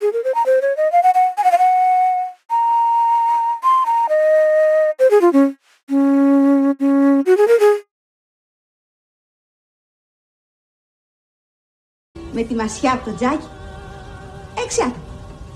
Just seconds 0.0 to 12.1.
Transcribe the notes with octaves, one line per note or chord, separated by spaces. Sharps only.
G#4
A#4
C5
A#5
C5
C#5
D#5
F5
F#5
F#5
G#5
F#5
F5
F#5
A#5
C6
A#5
D#5
C5
G#4
F4
C#4
C#4
C#4
F#4
G#4
A#4
G#4